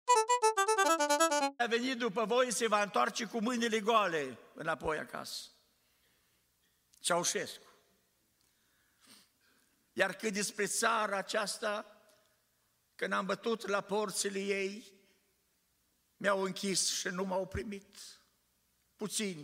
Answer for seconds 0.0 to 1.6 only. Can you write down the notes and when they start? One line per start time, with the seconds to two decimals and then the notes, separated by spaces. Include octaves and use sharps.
0.09 B4
0.15 A4
0.29 B4
0.43 A4
0.57 G4
0.67 A4
0.78 G4
0.84 D4
0.88 E4
0.99 D4
1.09 D4
1.20 E4
1.30 D4
1.40 C#4